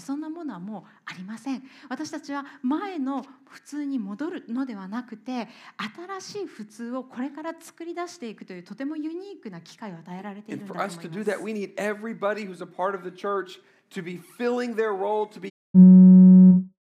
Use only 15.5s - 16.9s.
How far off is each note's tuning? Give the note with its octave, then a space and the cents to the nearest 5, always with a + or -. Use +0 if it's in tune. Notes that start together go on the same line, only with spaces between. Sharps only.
F#3 +0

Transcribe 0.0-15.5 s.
そんなものはもうありません。私たちは前の普通に戻るのではなくて新しい普通をこれから作り出していくというとてもユニークな機会を与えられているんだと思います。We need everybody who's a part of the church to be filling their role, to be